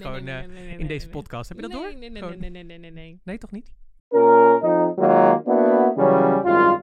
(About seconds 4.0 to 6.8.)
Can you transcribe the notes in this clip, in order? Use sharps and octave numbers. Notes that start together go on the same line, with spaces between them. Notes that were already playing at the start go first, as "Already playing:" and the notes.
A#2 C#4 A#4
F2 D#4
D#3 F#3 G#3 A#3 F4
A#3 B3 D4 E4 F#4
C#3 E3 F#3 G3 C#4
G#1 F#2 G3 F4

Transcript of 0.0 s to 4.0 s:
gewoon in deze podcast. Heb je dat nee, door? Nee, nee, nee, nee, nee, nee, nee. Nee, toch niet?